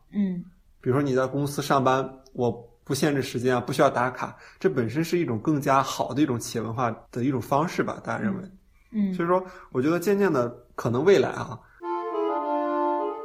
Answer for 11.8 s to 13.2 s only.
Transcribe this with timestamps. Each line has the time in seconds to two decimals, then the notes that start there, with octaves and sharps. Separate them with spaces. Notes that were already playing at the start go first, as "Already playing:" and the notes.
11.83 F4 A4
12.06 A4
12.11 E4 G#4
12.26 D4 F4
12.41 D4 F4
12.99 G#4
13.08 A4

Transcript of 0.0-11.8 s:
嗯比如说你在公司上班，我不限制时间啊，不需要打卡，这本身是一种更加好的一种企业文化的一种方式吧？大家认为？嗯所以说，我觉得渐渐的，可能未来啊，